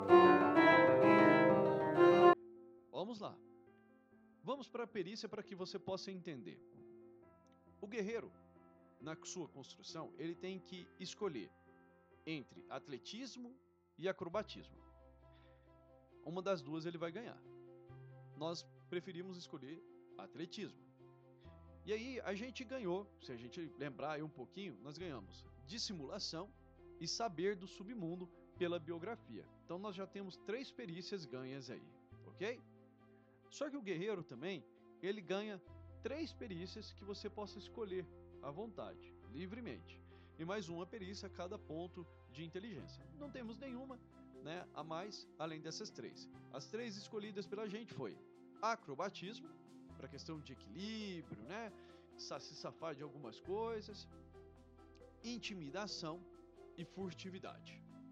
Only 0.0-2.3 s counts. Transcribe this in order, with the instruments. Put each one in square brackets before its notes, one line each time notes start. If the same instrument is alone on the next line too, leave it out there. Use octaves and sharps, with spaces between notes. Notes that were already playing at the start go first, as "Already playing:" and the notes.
Already playing: [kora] G2 A3
[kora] F#3 [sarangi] F4
[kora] D3
A3
[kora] D#3 [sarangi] E4
[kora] C4
C3
[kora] G#3 [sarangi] E4
[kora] D#3
C4
G3
D#4
D#3
[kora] C4 [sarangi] F4
[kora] G3